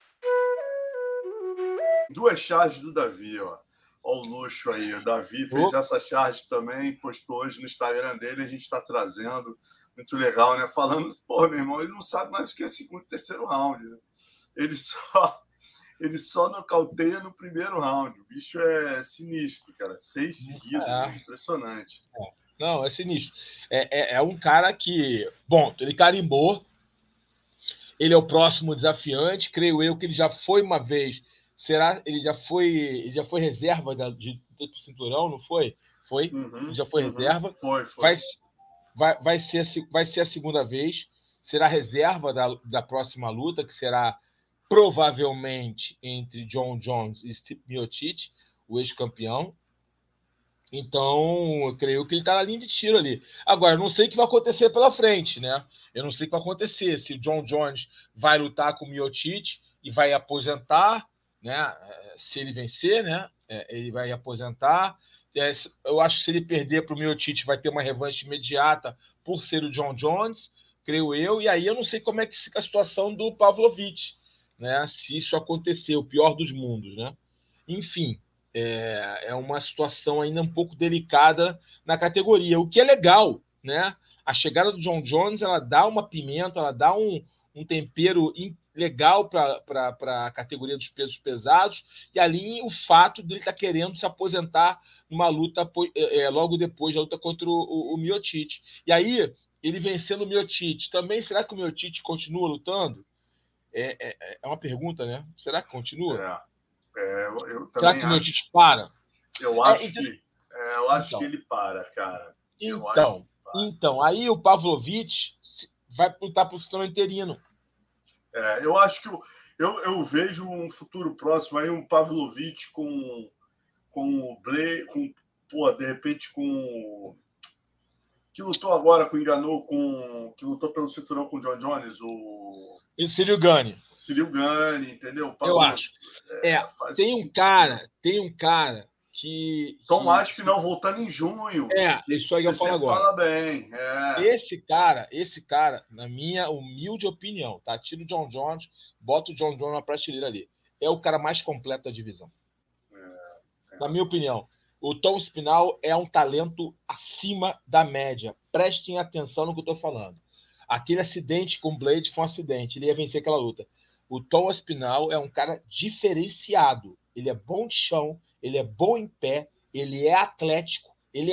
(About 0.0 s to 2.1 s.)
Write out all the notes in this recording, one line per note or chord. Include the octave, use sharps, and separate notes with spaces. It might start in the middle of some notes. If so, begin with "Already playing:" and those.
B4
E5
C#5
C#5
B4
F#4
A4
F#4
F#4
E5